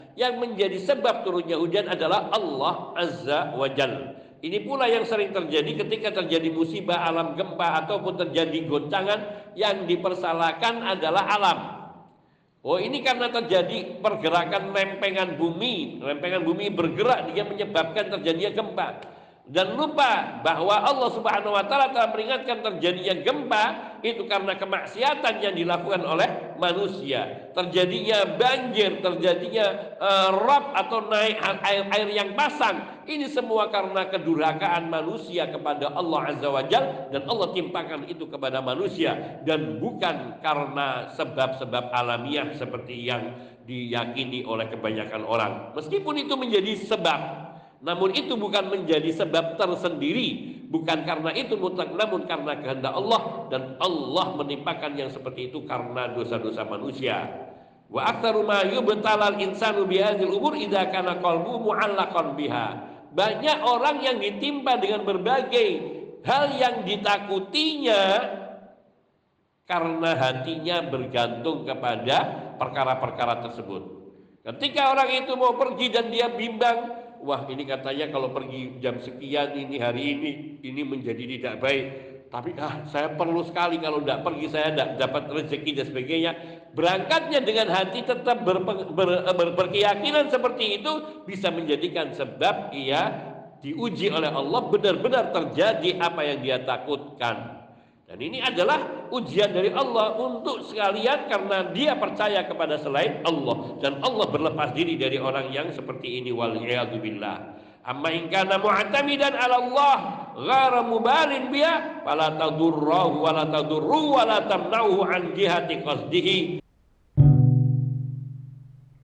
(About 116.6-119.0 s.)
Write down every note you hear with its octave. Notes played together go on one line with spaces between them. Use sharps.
B2 D3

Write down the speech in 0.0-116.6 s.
Yang menjadi sebab turunnya hujan adalah Allah Azza wa Jalla. Ini pula yang sering terjadi ketika terjadi musibah alam gempa ataupun terjadi goncangan yang dipersalahkan adalah alam Oh ini karena terjadi pergerakan lempengan bumi, lempengan bumi bergerak dia menyebabkan terjadinya gempa. Dan lupa bahwa Allah Subhanahu wa taala telah meringatkan terjadinya gempa itu karena kemaksiatan yang dilakukan oleh manusia. Terjadinya banjir, terjadinya uh, rob atau naik air air yang pasang. Ini semua karena kedurhakaan manusia kepada Allah Azza wa Jal dan Allah timpakan itu kepada manusia dan bukan karena sebab-sebab alamiah seperti yang diyakini oleh kebanyakan orang. Meskipun itu menjadi sebab namun itu bukan menjadi sebab tersendiri, bukan karena itu mutlak, namun karena kehendak Allah dan Allah menimpakan yang seperti itu karena dosa-dosa manusia. Wa aktsaru ma yubtalal insanu bihadzal umur idza kana qalbu mu'allaqan biha. Banyak orang yang ditimpa dengan berbagai hal yang ditakutinya karena hatinya bergantung kepada perkara-perkara tersebut. Ketika orang itu mau pergi dan dia bimbang, wah ini katanya kalau pergi jam sekian ini hari ini ini menjadi tidak baik. Tapi ah saya perlu sekali. Kalau tidak pergi saya tidak dapat rezeki dan sebagainya. Berangkatnya dengan hati tetap ber, ber, ber, berkeyakinan seperti itu bisa menjadikan sebab ia diuji oleh Allah benar-benar terjadi apa yang dia takutkan dan ini adalah ujian dari Allah untuk sekalian karena dia percaya kepada selain Allah. Dan Allah berlepas diri dari orang yang seperti ini wal billah. Amma in kana mu'tamidan 'ala Allah ghara mubalin biha fala tadurruhu wa la tadurru wa la tamna'uhu an jihati qasdihi.